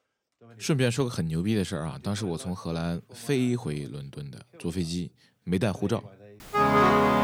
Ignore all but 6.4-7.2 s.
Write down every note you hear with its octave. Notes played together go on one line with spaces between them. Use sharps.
E2 C#3 G#3 G#4
G#4
F#4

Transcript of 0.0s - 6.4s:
顺便说个很牛逼的事儿啊，当时我从荷兰飞回伦敦的，坐飞机没带护照，